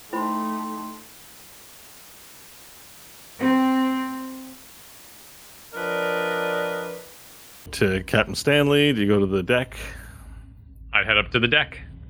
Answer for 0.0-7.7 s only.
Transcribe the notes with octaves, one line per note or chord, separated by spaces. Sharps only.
A3 D#4 E4 C5 G5 B5 C6
C4
F3 D4 A#4 B4 D5 D#5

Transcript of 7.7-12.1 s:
To Captain Stanley? Do you go to the deck? I'd head up to the deck.